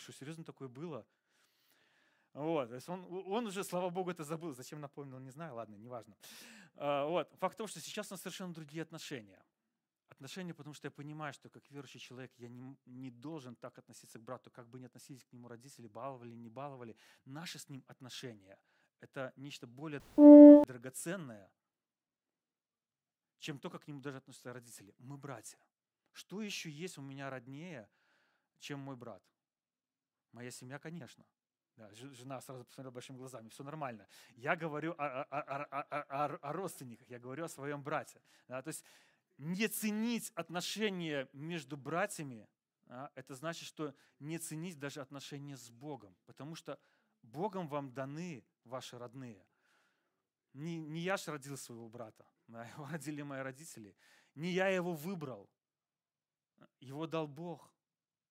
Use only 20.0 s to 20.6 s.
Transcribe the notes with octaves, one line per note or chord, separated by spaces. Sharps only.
D4